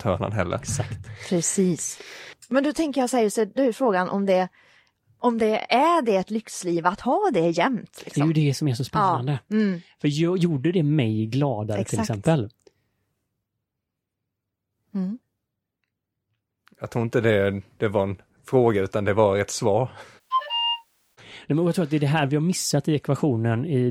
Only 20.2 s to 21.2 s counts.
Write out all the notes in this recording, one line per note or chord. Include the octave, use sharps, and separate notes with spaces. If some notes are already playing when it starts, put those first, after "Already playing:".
C6
D5
A#5